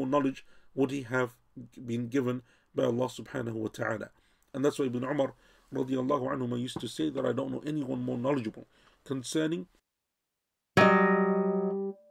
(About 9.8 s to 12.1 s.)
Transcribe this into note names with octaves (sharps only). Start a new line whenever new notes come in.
F#3 G3 D#5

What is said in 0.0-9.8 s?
knowledge would he have been given by Allah subhanahu wa ta'ala? And that's why Ibn Umar radiallahu anhu used to say that I don't know anyone more knowledgeable concerning